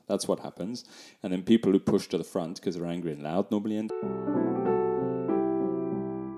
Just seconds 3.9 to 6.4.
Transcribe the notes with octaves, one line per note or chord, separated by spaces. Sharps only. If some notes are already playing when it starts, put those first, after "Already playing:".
Already playing: F#4 A4
C2
D4
B2 F#3 A3 C4 E4
F#4
G4
C2 F#4 A4
C3 F#3 C4
C2 E4 G4
C3 F#3 C4
C2